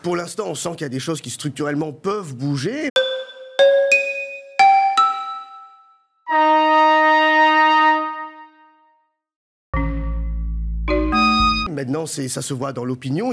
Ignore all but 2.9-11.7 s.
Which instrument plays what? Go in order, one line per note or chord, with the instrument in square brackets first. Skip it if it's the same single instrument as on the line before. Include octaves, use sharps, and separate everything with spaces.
[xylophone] C5
C#5
D#7
G5
E6
[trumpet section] D#4 A#5
[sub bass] A1 [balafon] D#3 C#4
[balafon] D#4 F#4 D5
[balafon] A3 [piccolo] D#6
[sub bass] G#1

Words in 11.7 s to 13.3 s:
Maintenant c'est ça se voit dans l'opinion.